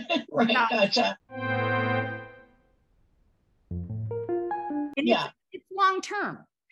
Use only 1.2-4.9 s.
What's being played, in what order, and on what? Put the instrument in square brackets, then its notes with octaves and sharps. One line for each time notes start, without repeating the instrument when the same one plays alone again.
[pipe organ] A2 B3 C4 C5 G5
[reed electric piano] F2
A2
A#4
F4
G#5
D4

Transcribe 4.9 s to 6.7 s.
yeah it's long term